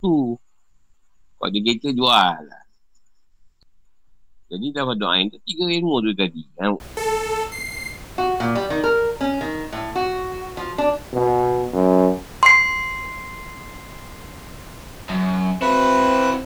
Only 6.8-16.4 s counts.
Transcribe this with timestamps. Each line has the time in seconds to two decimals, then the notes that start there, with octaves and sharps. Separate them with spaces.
6.97 A4
7.52 C7
8.18 F#4
8.40 A#2
8.55 G3
8.70 D#3
8.84 A#4
9.21 C#4
9.41 D#3
9.73 A2
9.95 F#4
10.57 F3
10.78 D4
11.13 B2
11.73 F#2
12.43 C6 C7
15.09 F#2
15.62 C4 E4 F#4 B4